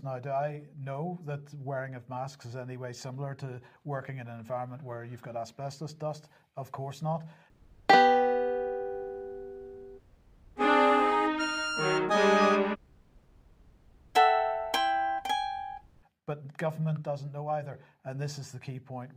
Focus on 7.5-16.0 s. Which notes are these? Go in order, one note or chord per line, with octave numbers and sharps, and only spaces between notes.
B3 G4
C4 D4 G#4
D#4
F6
D#3 F#3
G3 G#3 D4 D#5 G#5 D#6
A4 E5 F#5 G5
E4 G5 C6
G5 G#5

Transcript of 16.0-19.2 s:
But government doesn't know either, and this is the key point.